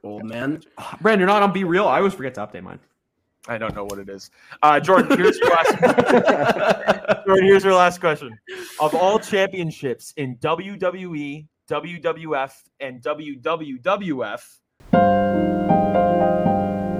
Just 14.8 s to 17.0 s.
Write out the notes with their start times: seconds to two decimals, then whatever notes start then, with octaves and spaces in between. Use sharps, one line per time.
14.93 G2 C5 F5
15.31 F3 D#4
15.69 G2 D#5 G5
15.94 C5 F5
16.08 F3 D#4
16.20 D#5 G5
16.45 G2 D#5 G5
16.83 F3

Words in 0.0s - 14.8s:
old man. Brandon, you're not on Be Real. I always forget to update mine. I don't know what it is. Uh, Jordan, here's your last. Jordan, here's your last question. Of all championships in WWE, WWF, and WWWF,